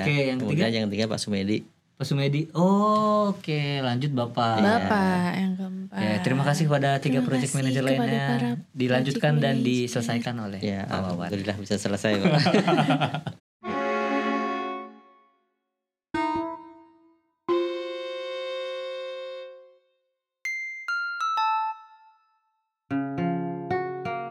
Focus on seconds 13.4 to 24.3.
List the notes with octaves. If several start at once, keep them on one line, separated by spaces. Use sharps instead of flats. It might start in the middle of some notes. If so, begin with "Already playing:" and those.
A3 C#4 F4 F#4 G#4 C#6
D#4 E4
E4
F4 F#4 C5
C7
F6
E6
A5
C#3
F3
F#4
A#3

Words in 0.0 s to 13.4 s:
Oke, yang ketiga kemudian yang ketiga Pak Sumedi Pak Sumedi. Oh, oke, lanjut Bapak. Bapak yang keempat. Ya, terima kasih kepada tiga Terima project manager lainnya. Dilanjutkan dan diselesaikan oleh ya Pak Wawan. alhamdulillah bisa selesai Pak